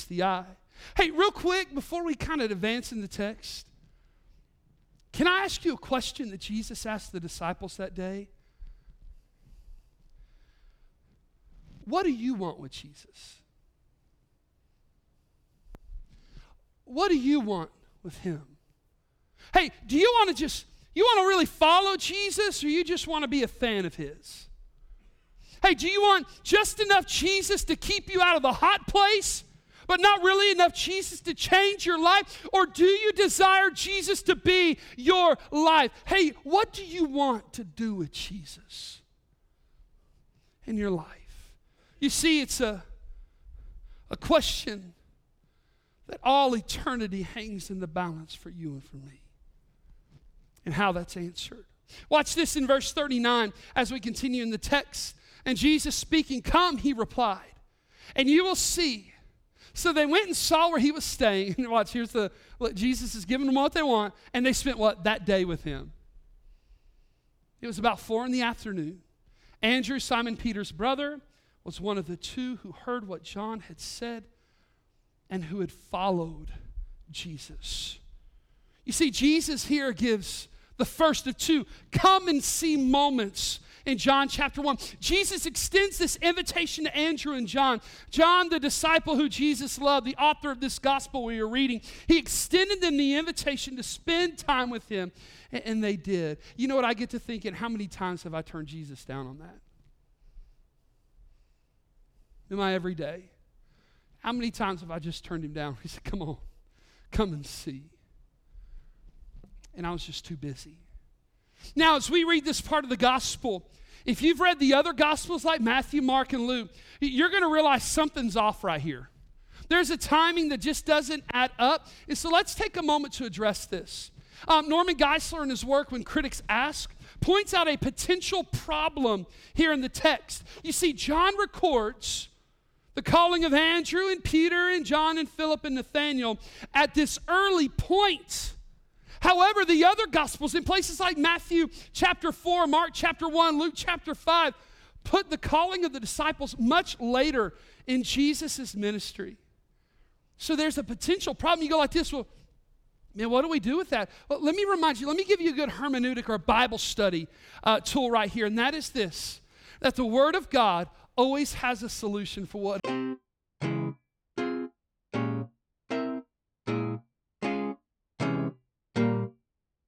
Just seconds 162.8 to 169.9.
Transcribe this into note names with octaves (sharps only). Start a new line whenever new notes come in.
C4 G4 C5
C#3 E3 G#3 E4
C4 F4 G#4
A#2 G#3 C#4 G4 C#5
C4 E4 A#4 E5
A#2 G#3 E4 G#4
G#3 C#4 F4 G#4
C3 E3 G#3 C#4
A#2 G3 A#3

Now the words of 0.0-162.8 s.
the eye. Hey, real quick, before we kind of advance in the text, can I ask you a question that Jesus asked the disciples that day? What do you want with Jesus? What do you want with him? Hey, do you want to just you want to really follow Jesus or you just want to be a fan of his? Hey, do you want just enough Jesus to keep you out of the hot place? but not really enough Jesus to change your life? Or do you desire Jesus to be your life? Hey, what do you want to do with Jesus in your life? You see, it's a, a question that all eternity hangs in the balance for you and for me, and how that's answered. Watch this in verse 39 as we continue in the text. And Jesus speaking, Come, he replied, and you will see so they went and saw where he was staying. And watch, here's the look, Jesus is giving them what they want, and they spent what? That day with him. It was about four in the afternoon. Andrew, Simon Peter's brother, was one of the two who heard what John had said and who had followed Jesus. You see, Jesus here gives the first of two come and see moments in John chapter 1. Jesus extends this invitation to Andrew and John. John, the disciple who Jesus loved, the author of this gospel we are reading, he extended them the invitation to spend time with him, and they did. You know what I get to thinking? How many times have I turned Jesus down on that? Am I everyday. How many times have I just turned him down? He said, Come on, come and see. And I was just too busy. Now, as we read this part of the gospel, if you've read the other gospels like Matthew, Mark, and Luke, you're going to realize something's off right here. There's a timing that just doesn't add up. And so let's take a moment to address this. Um, Norman Geisler, in his work, When Critics Ask, points out a potential problem here in the text. You see, John records the calling of Andrew and Peter and John and Philip and Nathaniel at this early point However, the other gospels in places like Matthew chapter 4, Mark chapter 1, Luke chapter 5 put the calling of the disciples much later in Jesus' ministry. So there's a potential problem. You go like this, well, man, what do we do with that? Well, let me remind you, let me give you a good hermeneutic or Bible study uh, tool right here, and that is this that the Word of God always has a solution for what